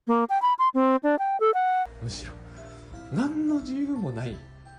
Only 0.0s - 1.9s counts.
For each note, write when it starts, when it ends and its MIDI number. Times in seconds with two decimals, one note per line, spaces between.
0.07 0.24 58
0.29 0.40 79
0.42 0.54 83
0.59 0.69 84
0.74 0.96 60
1.03 1.18 62
1.19 1.39 79
1.40 1.53 69
1.54 1.83 78